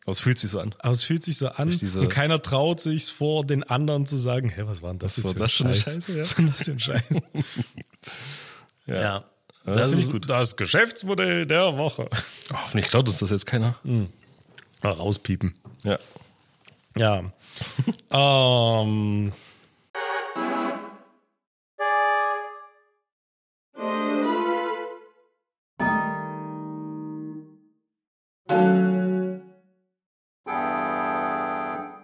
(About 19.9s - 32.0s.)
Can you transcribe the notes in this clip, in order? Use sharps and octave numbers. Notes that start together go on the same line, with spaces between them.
G4 G#4 A#4 C#5 F#5
G3 G#3 B3 C#4 E4
G#4 D5
G#3 A3 D4 G4 C5 D#5
F4 A4 B4 B5
D#3 G3 A3 A4 D#5 G5 A#5 D#6
D#3 F#3 A3 C#4 F4 F#4 A4
E2 G2 B3 G#4 A4 G5